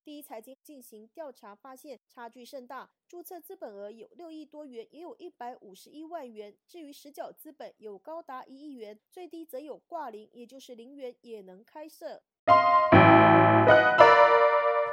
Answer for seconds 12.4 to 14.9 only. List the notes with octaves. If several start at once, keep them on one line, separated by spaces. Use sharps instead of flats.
D#5 F5 C6
A1 F#3 G5
B4 D#5 F#5 F#6
A#4 D5 F5 A#5 B5 E6